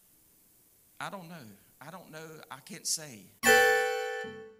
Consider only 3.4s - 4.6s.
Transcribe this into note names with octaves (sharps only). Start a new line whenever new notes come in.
A4 B4 G5 A5 B5 C#6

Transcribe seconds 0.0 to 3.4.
I don't know. I don't know. I can't say.